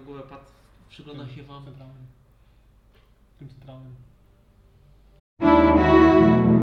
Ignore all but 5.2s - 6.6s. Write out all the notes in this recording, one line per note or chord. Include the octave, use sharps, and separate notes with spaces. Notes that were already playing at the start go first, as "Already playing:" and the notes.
D#2 D#3 G#3 D4 E4
E4 F#4
E2 B2 F#3 A3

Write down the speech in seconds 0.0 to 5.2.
głowę, pat, przygląda się wam. Centralnym. Tym centralnym.